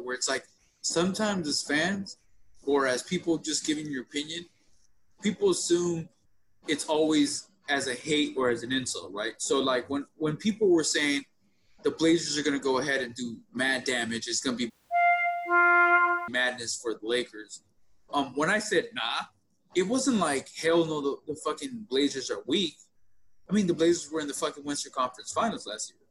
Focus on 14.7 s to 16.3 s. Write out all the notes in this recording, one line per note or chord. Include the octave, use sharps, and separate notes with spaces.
F5
F4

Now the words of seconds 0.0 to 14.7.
Where it's like sometimes as fans or as people just giving your opinion, people assume it's always as a hate or as an insult, right? So like when when people were saying the Blazers are going to go ahead and do mad damage, it's going to be